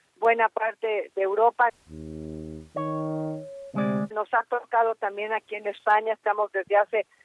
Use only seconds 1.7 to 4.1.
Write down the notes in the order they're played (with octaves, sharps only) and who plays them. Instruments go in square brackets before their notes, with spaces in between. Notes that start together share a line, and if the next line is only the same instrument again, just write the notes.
[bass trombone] D#2
[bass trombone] D#3 [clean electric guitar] C#5
[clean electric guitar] D2 G#3 D5 [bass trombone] C3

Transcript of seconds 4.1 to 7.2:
Nos ha tocado también aquí en España, estamos desde hace